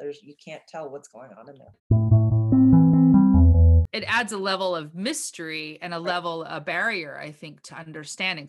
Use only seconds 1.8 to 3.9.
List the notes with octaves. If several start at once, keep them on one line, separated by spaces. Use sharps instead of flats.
A2
A2
A2
C4
E3
C4
G3
E2
E2